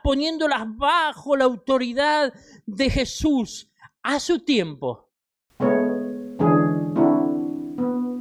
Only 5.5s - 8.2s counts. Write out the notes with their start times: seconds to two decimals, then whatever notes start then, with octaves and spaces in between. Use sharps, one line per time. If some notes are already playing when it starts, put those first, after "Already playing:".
5.60 G#3 A3 B3 C#5
6.39 D3 E3 G#3 C#4 D4 G#4
6.96 A3 C4 D4 E4 F#4
7.78 B3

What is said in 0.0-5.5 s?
poniéndolas bajo la autoridad de Jesús a su tiempo.